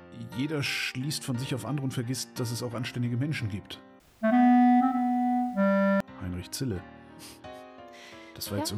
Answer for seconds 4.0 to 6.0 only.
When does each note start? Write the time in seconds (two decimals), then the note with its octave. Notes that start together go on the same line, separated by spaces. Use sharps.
4.23 A3
4.31 B3
4.82 C4
4.93 B3
5.53 G3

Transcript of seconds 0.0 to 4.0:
Jeder schließt von sich auf andere und vergisst, dass es auch anständige Menschen gibt.